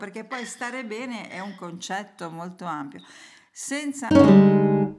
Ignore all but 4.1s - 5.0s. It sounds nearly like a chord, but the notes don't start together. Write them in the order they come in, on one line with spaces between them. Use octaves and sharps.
D#4 C#4 D3 G#3 G3